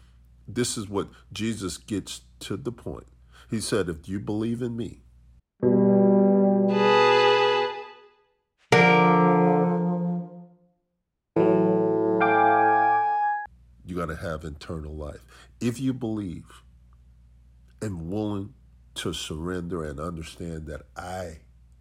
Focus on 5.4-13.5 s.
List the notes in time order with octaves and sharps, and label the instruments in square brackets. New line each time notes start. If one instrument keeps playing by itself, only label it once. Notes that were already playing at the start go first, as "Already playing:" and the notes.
[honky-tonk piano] B2 [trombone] G3
[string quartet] G#4 B4 A5
[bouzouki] D3 [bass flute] F3 [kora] A#4
[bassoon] A2 [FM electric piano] E3 F#3
[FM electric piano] F5 G5 D6 [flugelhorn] G#5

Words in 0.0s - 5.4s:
This is what Jesus gets to the point. He said, If you believe in me,